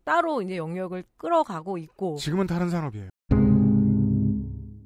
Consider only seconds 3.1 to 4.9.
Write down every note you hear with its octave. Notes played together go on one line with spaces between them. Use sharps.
C#2 G#2 C3 G#3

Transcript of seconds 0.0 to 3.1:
따로 이제 영역을 끌어가고 있고. 지금은 다른 산업이에요.